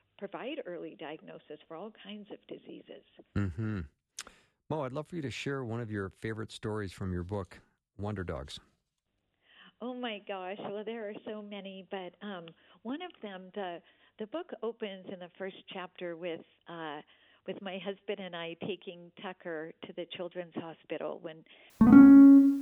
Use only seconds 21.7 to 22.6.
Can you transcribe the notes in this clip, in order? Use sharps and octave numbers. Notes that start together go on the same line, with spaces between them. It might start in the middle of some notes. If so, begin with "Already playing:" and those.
A3
B3
C#4